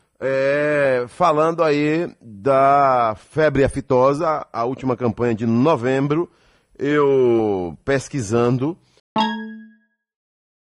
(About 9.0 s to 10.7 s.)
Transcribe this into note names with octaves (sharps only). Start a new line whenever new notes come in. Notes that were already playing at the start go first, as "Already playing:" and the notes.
A3 A#5 G#6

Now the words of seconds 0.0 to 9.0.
É, falando aí da febre aftosa, a última campanha de novembro, eu pesquisando,